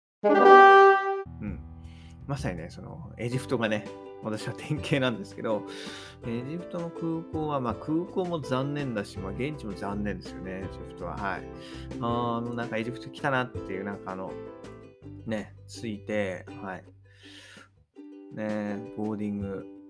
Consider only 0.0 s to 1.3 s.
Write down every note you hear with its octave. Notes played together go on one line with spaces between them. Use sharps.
G#3
D4
G4
B3
G4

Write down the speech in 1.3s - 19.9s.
うん。まさにね、そのエジプトがね、私は典型なんですけど、エジプトの空港は、まあ空港も残念だし、まあ現地も残念ですよね、エジプトは。はい。あの、なんかエジプト来たなっていう、なんかあの、ね、ついて、はい。ね、ボーディング